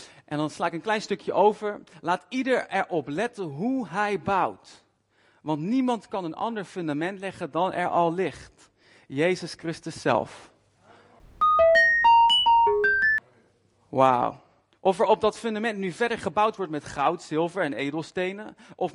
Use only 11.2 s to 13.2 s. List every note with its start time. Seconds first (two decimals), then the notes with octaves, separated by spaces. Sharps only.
11.41 D#6
11.59 E5
11.75 A#6
12.04 A#5
12.30 F#7
12.46 A#5
12.67 G#4
12.84 G6
13.02 A6